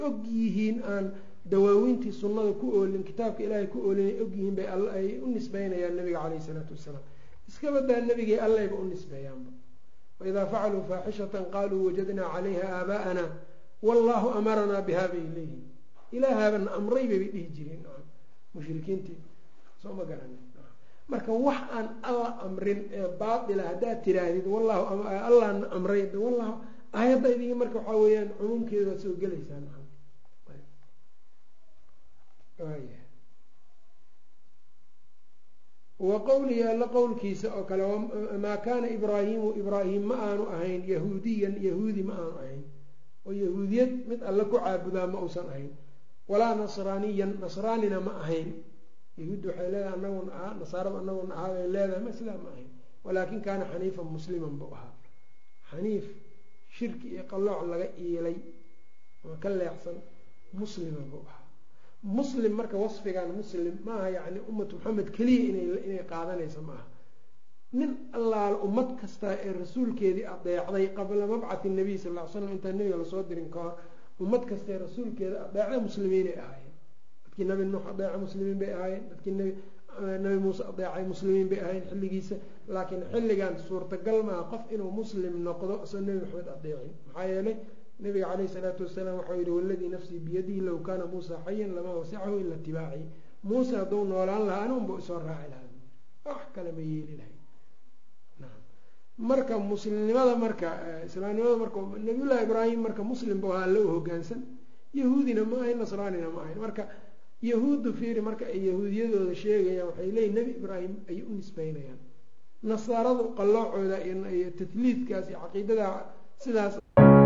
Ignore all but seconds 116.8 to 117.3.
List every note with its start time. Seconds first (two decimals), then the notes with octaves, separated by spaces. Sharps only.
116.97 C#2 C#3 G#3 C#4 C#5